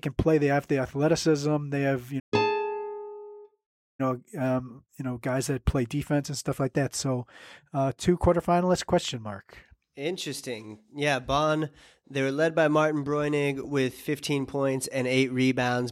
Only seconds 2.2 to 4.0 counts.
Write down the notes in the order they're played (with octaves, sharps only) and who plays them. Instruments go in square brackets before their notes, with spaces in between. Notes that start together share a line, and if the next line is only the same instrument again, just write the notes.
[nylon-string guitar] G#4 A5